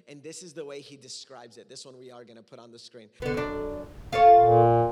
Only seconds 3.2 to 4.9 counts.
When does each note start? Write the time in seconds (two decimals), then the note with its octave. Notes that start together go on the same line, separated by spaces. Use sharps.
3.22 D3 B3
3.34 F#2 D4
4.13 F4 A4 C#5
4.40 A#2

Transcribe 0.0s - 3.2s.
And this is the way he describes it. This one we are going to put on the screen.